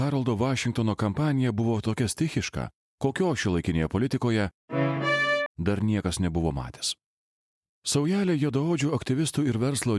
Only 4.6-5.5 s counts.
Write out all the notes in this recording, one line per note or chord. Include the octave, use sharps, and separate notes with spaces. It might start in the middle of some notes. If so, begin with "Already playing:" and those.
C#3 E3
D5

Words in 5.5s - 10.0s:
dar niekas nebuvo matęs. Saujelė jodaodžių aktyvistų ir verslo